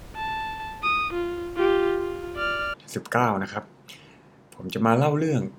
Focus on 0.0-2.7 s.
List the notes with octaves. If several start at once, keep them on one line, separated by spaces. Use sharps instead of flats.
A5
D#6
F4
F4 G4
F4
D5 F6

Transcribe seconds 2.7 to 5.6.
19 นะครับ ผมจะมาเล่าเรื่อง